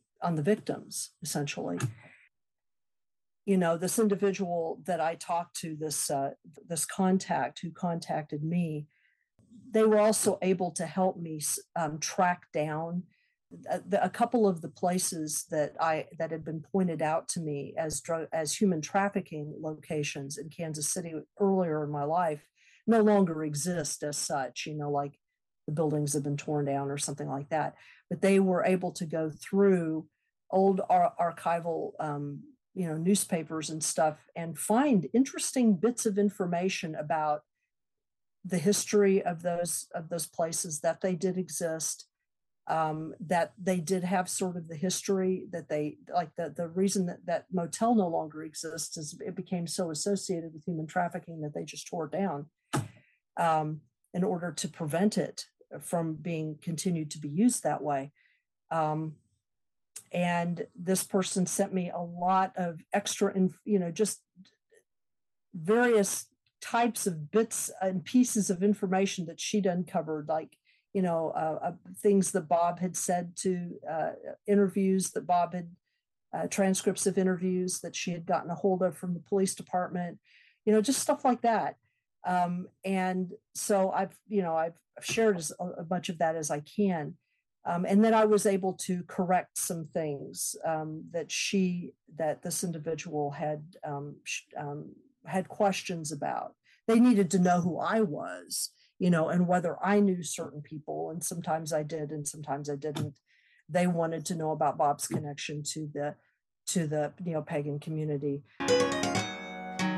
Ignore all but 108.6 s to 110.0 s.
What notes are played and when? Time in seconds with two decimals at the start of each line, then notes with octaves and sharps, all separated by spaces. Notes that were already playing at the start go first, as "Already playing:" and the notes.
Already playing: D#2 C#3 F3
108.68 B4
108.80 C#5
108.92 D#5
109.03 F5
109.15 D#2 D#3 F#3 F#5
109.79 D#3 F#3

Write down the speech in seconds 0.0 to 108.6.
on the victims essentially you know this individual that i talked to this uh, this contact who contacted me they were also able to help me um, track down a, a, couple of the places that I that had been pointed out to me as drug as human trafficking locations in Kansas City earlier in my life no longer exist as such. You know, like the buildings have been torn down or something like that. But they were able to go through old ar- archival um, you know newspapers and stuff and find interesting bits of information about the history of those of those places that they did exist um, that they did have sort of the history that they like the, the reason that that motel no longer exists is it became so associated with human trafficking that they just tore it down um, in order to prevent it from being continued to be used that way um, and this person sent me a lot of extra you know just various types of bits and pieces of information that she'd uncovered, like you know uh, uh, things that Bob had said to uh, interviews that Bob had uh, transcripts of interviews that she had gotten a hold of from the police department, you know, just stuff like that. Um, and so I've you know I've shared as a bunch of that as I can. Um, and then I was able to correct some things um, that she, that this individual had um, um had questions about. They needed to know who I was, you know, and whether I knew certain people. And sometimes I did, and sometimes I didn't. They wanted to know about Bob's connection to the to the neo pagan community.